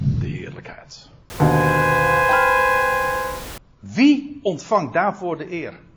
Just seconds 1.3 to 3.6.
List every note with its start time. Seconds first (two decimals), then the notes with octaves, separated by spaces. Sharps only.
1.40 D#2 B2 D3 B4 C5 G#5
2.29 G5 B5 F6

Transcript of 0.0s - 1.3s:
de heerlijkheid.